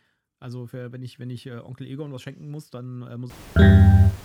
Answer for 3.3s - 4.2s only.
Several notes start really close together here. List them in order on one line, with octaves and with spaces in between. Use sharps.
E2 G3 G2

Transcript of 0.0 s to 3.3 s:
Also für, wenn ich, wenn ich äh, Onkel Egon was schenken muss, dann äh, muss